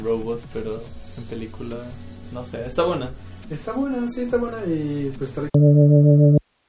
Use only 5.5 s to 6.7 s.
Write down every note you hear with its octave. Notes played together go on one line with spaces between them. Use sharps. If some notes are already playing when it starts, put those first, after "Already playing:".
D3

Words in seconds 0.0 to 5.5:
Robot, pero en película. No sé, está buena. Está buena, sí, está buena y pues trae